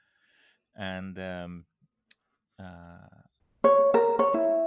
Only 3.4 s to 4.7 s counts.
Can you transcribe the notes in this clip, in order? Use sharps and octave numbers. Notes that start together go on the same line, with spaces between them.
C#5
A#4
C#5
E4